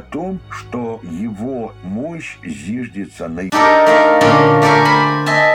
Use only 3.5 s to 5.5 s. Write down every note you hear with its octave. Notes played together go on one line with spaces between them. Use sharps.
D4 D#4 G4 A4 A#4
A3 A#4 F5
A#2 D3 C#4 D4 F4
A3 G4 A4 A#4 D5 G#5
C5 G#5 B5
D#5 E5 G#5 A5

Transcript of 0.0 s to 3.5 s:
том, что его мощь зиждется на